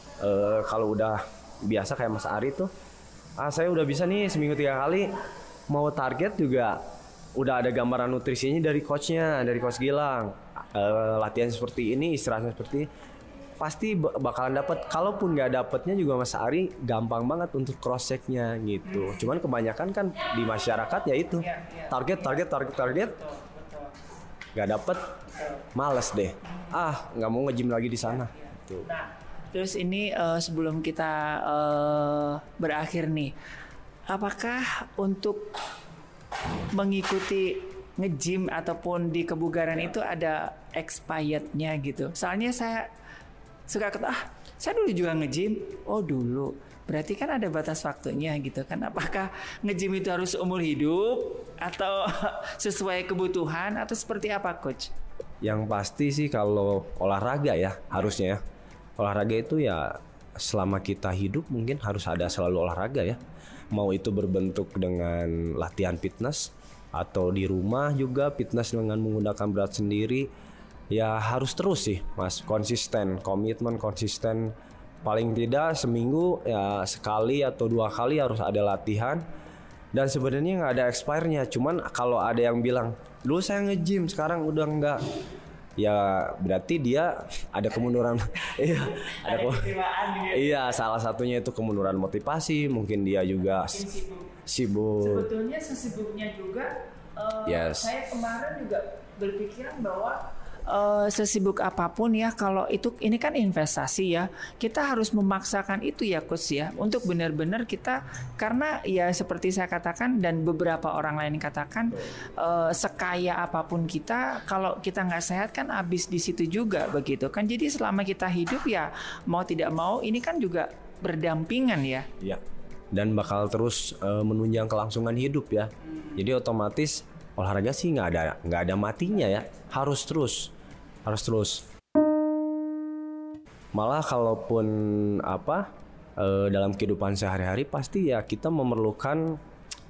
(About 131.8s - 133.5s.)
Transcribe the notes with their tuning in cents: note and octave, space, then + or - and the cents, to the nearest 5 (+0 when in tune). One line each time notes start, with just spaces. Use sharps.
D#4 -25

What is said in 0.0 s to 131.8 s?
eh, kalau udah biasa kayak Mas Ari tuh, ah saya udah bisa nih seminggu tiga kali mau target juga udah ada gambaran nutrisinya dari coachnya, dari coach Gilang. Eh, latihan seperti ini, istirahatnya seperti ini. Pasti ba- bakalan dapat. Kalaupun nggak dapetnya juga Mas Ari gampang banget untuk cross checknya gitu. Cuman kebanyakan kan di masyarakat ya itu Iya, iya. target, target, target, target nggak dapet males deh ah nggak mau nge-gym lagi di sana Tuh. Nah, terus ini eh, sebelum kita eh, berakhir nih, apakah untuk mengikuti nge-gym ataupun di kebugaran itu ada expirednya gitu? Soalnya saya suka kata, ah saya dulu juga nge-gym. Oh dulu, berarti kan ada batas waktunya gitu kan? Apakah nge-gym itu harus umur hidup atau sesuai kebutuhan atau seperti apa, coach? yang pasti sih kalau olahraga ya harusnya ya. olahraga itu ya selama kita hidup mungkin harus ada selalu olahraga ya mau itu berbentuk dengan latihan fitness atau di rumah juga fitness dengan menggunakan berat sendiri ya harus terus sih mas. Konsisten komitmen konsisten. Paling tidak seminggu ya sekali atau dua kali harus ada latihan. Dan sebenarnya nggak ada expire-nya. Cuman kalau ada yang bilang dulu saya nge-gym sekarang udah enggak ya berarti dia ada kemunduran iya ada, kecewaan gitu. iya salah satunya itu kemunduran motivasi mungkin dia juga s- sibuk Sebetulnya sesibuknya juga eh, Yes. saya kemarin juga berpikiran bahwa eh, sesibuk apa pun ya kalau itu ini kan investasi ya. Kita harus memaksakan itu ya coach ya. Untuk benar-benar kita karena ya seperti saya katakan dan beberapa orang lain katakan eh, sekaya apa pun kita kalau kita nggak sehat kan habis di situ juga begitu kan. Jadi selama kita hidup ya mau tidak mau ini kan juga berdampingan ya. Ya dan bakal terus eh, menunjang kelangsungan hidup ya. Jadi otomatis olahraga sih nggak ada nggak ada matinya ya. Harus terus harus terus.